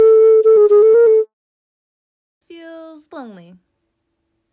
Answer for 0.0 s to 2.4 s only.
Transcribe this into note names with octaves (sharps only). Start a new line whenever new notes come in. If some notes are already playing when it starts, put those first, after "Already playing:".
Already playing: A4
A4
G#4
G#4
A4
A#4
A4